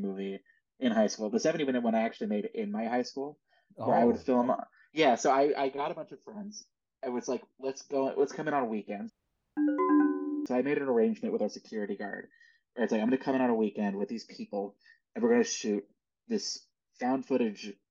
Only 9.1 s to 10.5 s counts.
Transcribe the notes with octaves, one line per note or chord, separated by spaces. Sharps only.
D4
C5
F#4
D4
C#4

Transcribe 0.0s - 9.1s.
movie in high school. The 70 minute one I actually made in my high school where oh. I would oh. film. Yeah, so I, I got a bunch of friends. I was like, let's go, let's come in on a weekend.